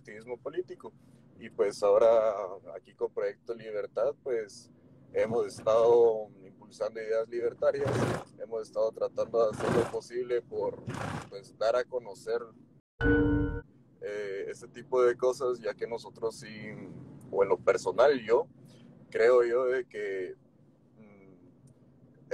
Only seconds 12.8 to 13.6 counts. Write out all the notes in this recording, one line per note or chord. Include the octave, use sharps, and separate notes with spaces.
D#1 G#1 D3 A#4 F#6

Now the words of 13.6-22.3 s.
eh, este tipo de cosas, ya que nosotros sí, o en lo personal yo, creo yo de que mm,